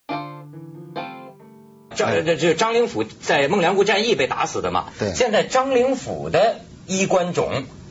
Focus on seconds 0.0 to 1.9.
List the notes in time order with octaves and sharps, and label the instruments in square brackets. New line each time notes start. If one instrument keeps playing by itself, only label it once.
[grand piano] D3 [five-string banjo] D4 F4 A4 C5
[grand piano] E3
F3
[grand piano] G3 [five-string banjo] A3 C4 F4 A4 C5
[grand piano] A3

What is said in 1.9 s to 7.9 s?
张这这张灵甫在孟良崮战役被打死的嘛。对。现在张灵甫的衣冠冢